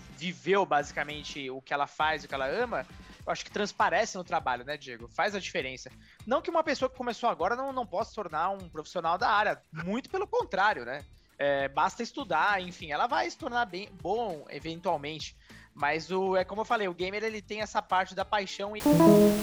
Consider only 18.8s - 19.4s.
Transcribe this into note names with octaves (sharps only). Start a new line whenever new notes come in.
D4
E3
E4
G#3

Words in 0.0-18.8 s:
viveu basicamente o que ela faz, o que ela ama, eu acho que transparece no trabalho, né, Diego? Faz a diferença. Não que uma pessoa que começou agora não, não possa se tornar um profissional da área, muito pelo contrário, né? É, basta estudar, enfim, ela vai se tornar bem bom eventualmente. Mas o é como eu falei, o gamer ele tem essa parte da paixão e